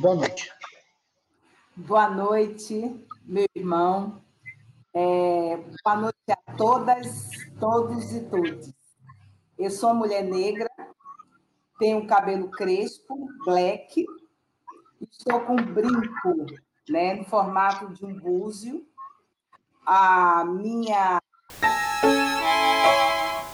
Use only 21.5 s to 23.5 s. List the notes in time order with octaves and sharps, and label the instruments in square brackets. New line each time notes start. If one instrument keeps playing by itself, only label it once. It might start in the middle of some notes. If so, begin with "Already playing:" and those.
[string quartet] G#5 E6 [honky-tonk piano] A5 A#6
[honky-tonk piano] C#4 A4
[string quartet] E4 G#5 C6
[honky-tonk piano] C#5 E5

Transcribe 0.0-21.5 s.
Boa noite. Boa noite, meu irmão. É, boa noite a todas, todos e todas. Eu sou mulher negra, tenho cabelo crespo, black, estou com um brinco, né, no formato de um búzio. A minha